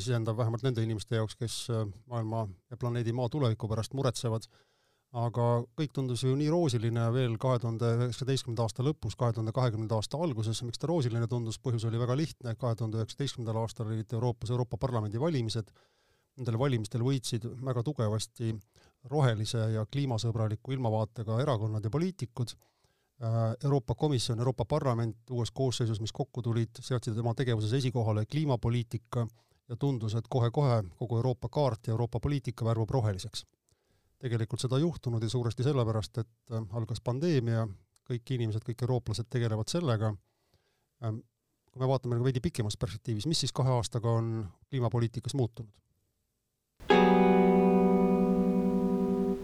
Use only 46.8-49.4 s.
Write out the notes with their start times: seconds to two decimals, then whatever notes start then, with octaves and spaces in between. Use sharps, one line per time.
46.90 F#3 G3 B3 G#4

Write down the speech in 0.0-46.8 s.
sisendav vähemalt nende inimeste jaoks, kes äh, maailma ja planeedi Maa tuleviku pärast muretsevad. aga kõik tundus ju nii roosiline veel kahe tuhande üheksateistkümnenda aasta lõpus, kahe tuhande kahekümnenda aasta alguses, miks ta roosiline tundus, põhjus oli väga lihtne, kahe tuhande üheksateistkümnendal aastal olid Euroopas Euroopa Parlamendi valimised, nendel valimistel võitsid väga tugevasti rohelise ja kliimasõbraliku ilmavaatega erakonnad ja poliitikud, Euroopa Komisjon, Euroopa Parlament uues koosseisus, mis kokku tulid, seadsid oma tegevuses esikohale kliimapoliitika ja tundus, et kohe-kohe kogu Euroopa kaart ja Euroopa poliitika värvub roheliseks tegelikult seda ei juhtunud ja suuresti sellepärast, et äh, algas pandeemia, kõik inimesed, kõik eurooplased tegelevad sellega, ähm, kui me vaatame nagu veidi pikemas perspektiivis, mis siis kahe aastaga on kliimapoliitikas muutunud?